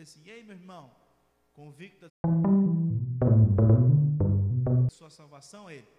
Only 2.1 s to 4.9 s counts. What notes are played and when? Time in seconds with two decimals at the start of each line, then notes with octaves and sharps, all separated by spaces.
2.24 E3
2.44 G3
2.66 E3
2.90 A2
2.96 B2
3.22 B2
3.27 A2
3.43 G2
3.58 A2
3.69 A2
3.74 B2
3.89 D3
4.20 G2
4.51 B2
4.67 B2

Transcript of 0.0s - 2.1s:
assim: E aí, meu irmão, convicto da